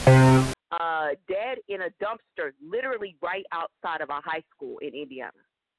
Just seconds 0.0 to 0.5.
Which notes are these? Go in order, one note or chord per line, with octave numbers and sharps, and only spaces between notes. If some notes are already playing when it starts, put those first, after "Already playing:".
C3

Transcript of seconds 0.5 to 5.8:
uh dead in a dumpster, literally right outside of a high school in Indiana.